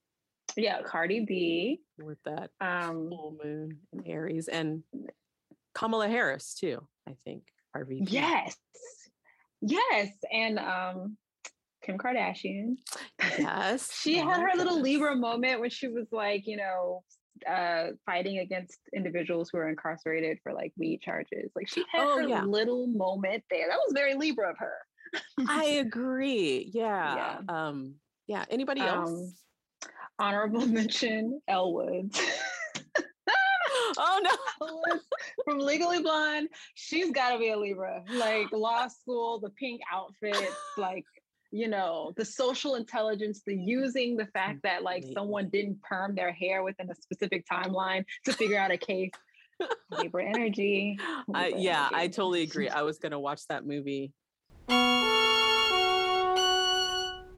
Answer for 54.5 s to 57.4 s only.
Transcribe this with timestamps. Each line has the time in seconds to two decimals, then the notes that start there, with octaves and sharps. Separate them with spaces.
54.69 B3 C#6 F6
55.04 A4
55.74 F#4
56.36 F#6